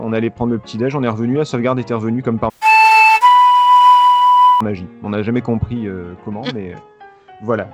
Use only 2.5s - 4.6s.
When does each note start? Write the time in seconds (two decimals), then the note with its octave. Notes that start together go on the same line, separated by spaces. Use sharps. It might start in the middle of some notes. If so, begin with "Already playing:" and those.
2.63 A5
3.22 B5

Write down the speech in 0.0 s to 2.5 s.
On allait prendre le petit déj, on est revenu, la sauvegarde était revenue comme par